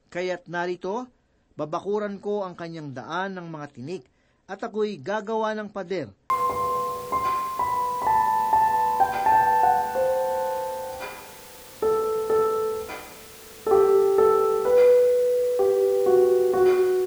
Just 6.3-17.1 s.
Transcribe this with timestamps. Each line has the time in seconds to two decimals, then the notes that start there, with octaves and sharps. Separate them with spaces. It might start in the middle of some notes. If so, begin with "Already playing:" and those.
Already playing: C6
6.50 C6
7.12 C6
7.59 B5
8.02 B5
8.07 A5
8.53 A5
9.00 G5
9.26 A5
9.32 G5
9.63 F#5
9.95 C5
11.82 A4
12.30 A4
13.66 A4
13.71 G4
14.18 A4
14.65 B4
15.59 G4
16.06 F#4
16.53 F#4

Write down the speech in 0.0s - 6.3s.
Kaya't narito, babakuran ko ang kanyang daan ng mga tinik, at ako'y gagawa ng pader